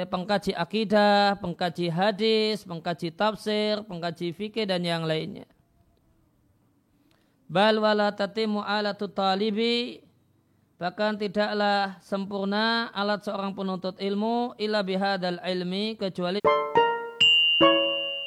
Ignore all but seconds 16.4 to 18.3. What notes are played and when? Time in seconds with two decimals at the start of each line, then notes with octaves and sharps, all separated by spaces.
16.45 A4 D5 C6
16.75 A#4 A#5
17.21 F7 F#7
17.61 E4 C#5 C#6